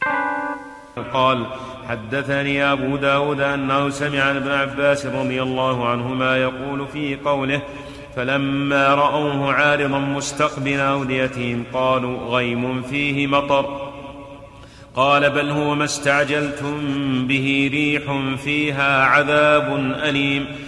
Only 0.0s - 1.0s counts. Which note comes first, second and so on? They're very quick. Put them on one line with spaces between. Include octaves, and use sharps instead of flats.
C5 D4 C#4 B4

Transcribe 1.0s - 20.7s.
قال حدثني أبو داود أنه سمع ابن عباس رضي الله عنهما يقول في قوله فلما رأوه عارضا مستقبل أوديتهم قالوا غيم فيه مطر. قال بل هو ما استعجلتم به ريح فيها عذاب أليم.